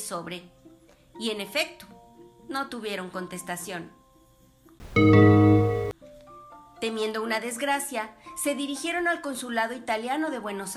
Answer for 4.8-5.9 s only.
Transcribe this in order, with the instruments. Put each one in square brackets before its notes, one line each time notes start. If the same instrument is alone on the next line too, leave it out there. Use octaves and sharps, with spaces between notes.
[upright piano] G#2 [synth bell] A#4
[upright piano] G#2 [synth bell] G#4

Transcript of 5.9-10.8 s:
Temiendo una desgracia, se dirigieron al consulado italiano de Buenos